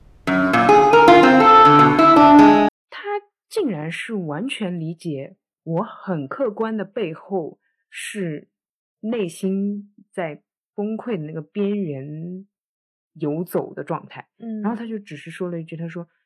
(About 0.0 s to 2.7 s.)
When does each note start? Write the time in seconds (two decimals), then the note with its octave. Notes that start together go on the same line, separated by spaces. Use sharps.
0.27 F#2
0.53 A#2
0.69 G#4
0.93 A#4
1.08 F4
1.23 C4
1.40 A4
1.65 D3
1.79 B2
1.99 E4
2.16 D4
2.39 G#3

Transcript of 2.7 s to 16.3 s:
他竟然是完全理解我很客观的背后是内心在崩溃的那个边缘游走的状态，嗯，然后他就只是说了一句，他说